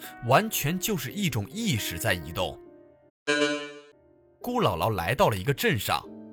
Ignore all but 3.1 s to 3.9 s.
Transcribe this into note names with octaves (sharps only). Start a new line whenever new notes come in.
D3
D3